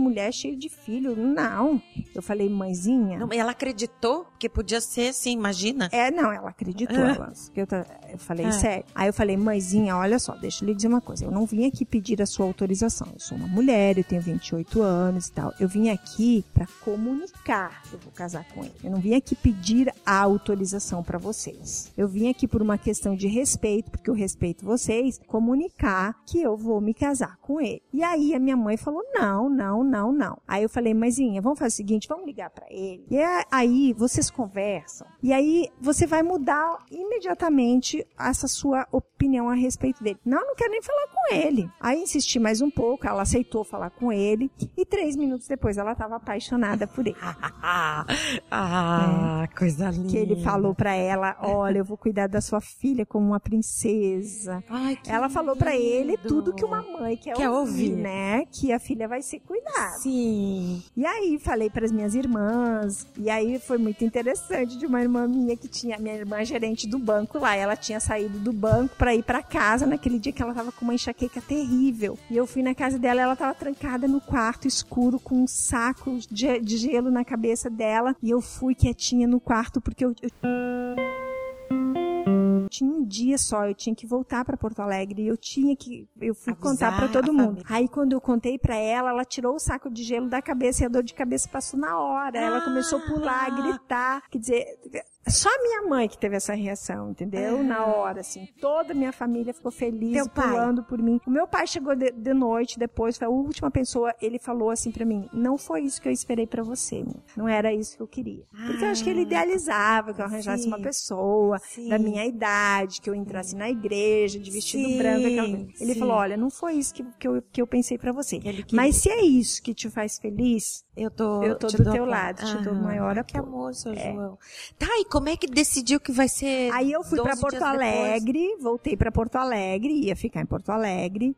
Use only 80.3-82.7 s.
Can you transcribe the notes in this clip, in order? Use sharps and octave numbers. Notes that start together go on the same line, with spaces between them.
B3
C5
C4
F4
G3